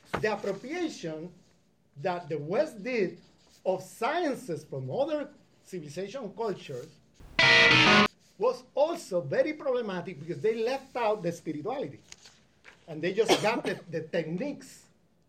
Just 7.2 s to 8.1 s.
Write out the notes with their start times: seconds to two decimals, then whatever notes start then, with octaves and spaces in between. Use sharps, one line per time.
7.40 E4 A#4
7.71 D#4 A4
7.87 G#3 F#4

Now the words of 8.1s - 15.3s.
was also very problematic because they left out the spirituality. And they just got the, the techniques